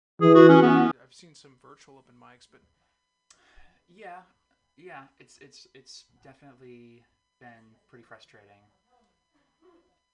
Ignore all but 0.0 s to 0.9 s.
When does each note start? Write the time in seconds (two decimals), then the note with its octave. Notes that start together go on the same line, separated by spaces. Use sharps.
0.21 E3 G#4
0.35 F#4
0.49 C#4
0.63 B3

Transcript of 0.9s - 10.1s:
I've seen some virtual open mics, but Yeah, yeah, it's it's it's definitely been pretty frustrating.